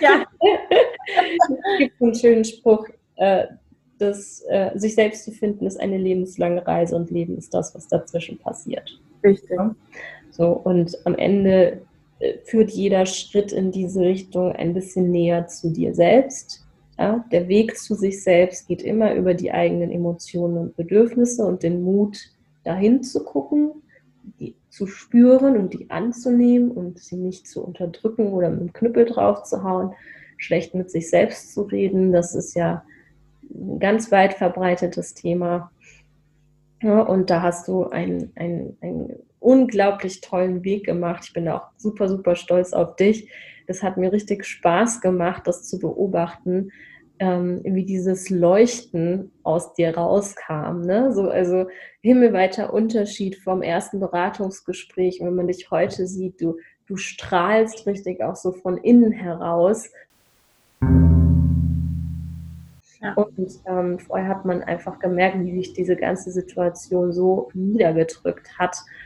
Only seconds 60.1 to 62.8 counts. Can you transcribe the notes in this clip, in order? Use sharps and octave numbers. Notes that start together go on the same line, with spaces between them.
E2 C3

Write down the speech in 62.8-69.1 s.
Ja. Und ähm, vorher hat man einfach gemerkt, wie sich diese ganze Situation so niedergedrückt hat.